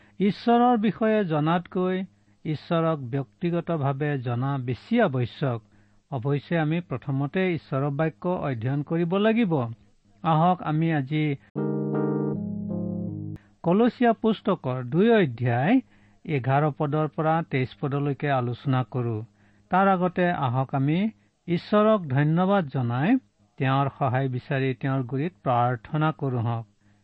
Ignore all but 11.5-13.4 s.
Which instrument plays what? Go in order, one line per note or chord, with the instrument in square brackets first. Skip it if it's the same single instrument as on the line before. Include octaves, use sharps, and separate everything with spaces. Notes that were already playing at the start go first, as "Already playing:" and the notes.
[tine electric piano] D3 G#3 D#4 G4 A#4
D3 G#3 D#4 G4 A#4
A#1 G#2 F3 G#3
A#1 G#2 F3 G#3
G#1 G#2 D#3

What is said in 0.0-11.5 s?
ঈশ্বৰৰ বিষয়ে জনাতকৈ ঈশ্বৰক ব্যক্তিগতভাৱে জনা বেছি আৱশ্যক। অৱশ্যে আমি প্ৰথমতে ঈশ্বৰৰ বাক্য অধ্যয়ন কৰিব লাগিব। আহক আমি আজি